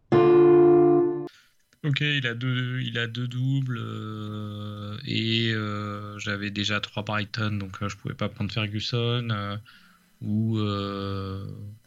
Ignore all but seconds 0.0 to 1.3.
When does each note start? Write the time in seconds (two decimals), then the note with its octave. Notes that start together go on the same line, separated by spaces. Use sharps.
0.12 D3 F4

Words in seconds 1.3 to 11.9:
Ok, il a deux, il a deux doubles euh, et euh, j'avais déjà trois Brighton, donc euh, je pouvais pas prendre Ferguson euh, ou je